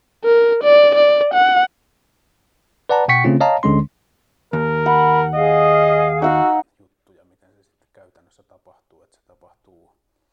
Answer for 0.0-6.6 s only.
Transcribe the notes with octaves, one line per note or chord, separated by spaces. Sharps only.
A#4
D5
D5
F#5
B4 D5 F#5 A5 A#5
B2 F#5 G5 C#6 B6 C#7
C#3 A3 C4 C#4 F4
C#5 D#5 F5 A5 A#5
D2 D3 G#3 C#4 C6
D#2 A#4
F#5 B5
G#4 D#5 F5
D#4 F#4 F5 F#5 E6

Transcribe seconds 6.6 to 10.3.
juttuja, miten se sitten käytännössä tapahtuu. Että se tapahtuu